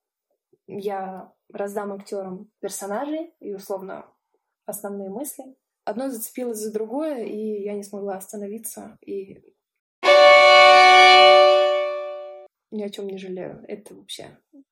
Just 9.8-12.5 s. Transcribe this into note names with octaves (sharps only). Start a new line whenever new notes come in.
F#4 D5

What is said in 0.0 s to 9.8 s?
Я раздам актерам персонажей и условно основные мысли. Одно зацепилось за другое, и я не смогла остановиться, и